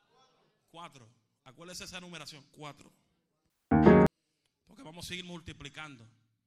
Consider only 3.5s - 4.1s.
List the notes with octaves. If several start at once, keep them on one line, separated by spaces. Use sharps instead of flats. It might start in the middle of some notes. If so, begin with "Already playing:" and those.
D#2
D#3 F#3 D#4 G#4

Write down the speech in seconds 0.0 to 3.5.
Cuatro. Acuérdese esa numeración, cuatro.